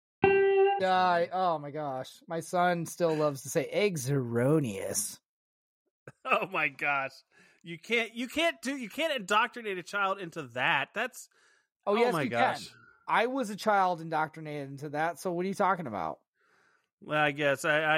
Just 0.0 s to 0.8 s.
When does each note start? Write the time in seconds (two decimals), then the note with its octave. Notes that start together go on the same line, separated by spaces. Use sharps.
0.24 G4